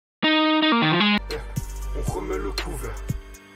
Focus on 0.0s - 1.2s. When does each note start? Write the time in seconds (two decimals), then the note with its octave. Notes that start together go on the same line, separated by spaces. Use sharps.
0.24 D#4
0.62 D#4
0.72 A#3
0.82 D#3
0.91 F3
1.00 G#3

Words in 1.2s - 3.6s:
Eh, on remet le couvert.